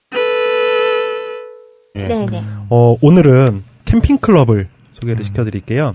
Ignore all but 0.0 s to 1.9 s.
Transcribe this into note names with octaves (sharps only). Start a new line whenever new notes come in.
A4 B4